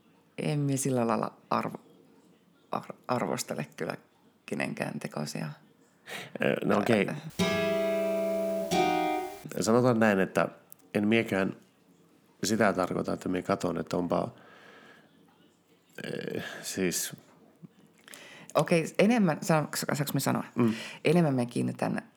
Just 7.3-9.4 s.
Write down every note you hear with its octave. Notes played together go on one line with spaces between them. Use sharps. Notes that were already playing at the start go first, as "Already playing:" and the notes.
G3 E4 G#4
D#4 F#4 G4 F5